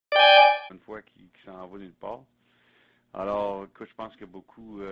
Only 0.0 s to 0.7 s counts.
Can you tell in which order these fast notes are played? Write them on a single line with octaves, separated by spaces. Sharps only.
D5 G5 G#5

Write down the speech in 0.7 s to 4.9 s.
une fois qui, qui s'en va nulle part. Alors, écoute, je pense qu'il y a beaucoup